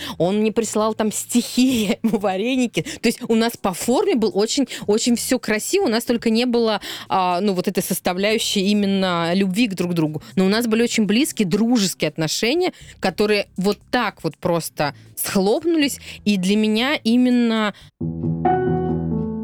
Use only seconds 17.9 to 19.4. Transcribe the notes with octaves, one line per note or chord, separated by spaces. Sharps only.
E2
E2
C3 F#4 F#5
E2
E2
A3